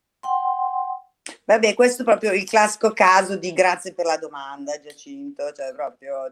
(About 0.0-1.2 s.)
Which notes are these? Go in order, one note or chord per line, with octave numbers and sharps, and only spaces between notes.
F#5 G5 C6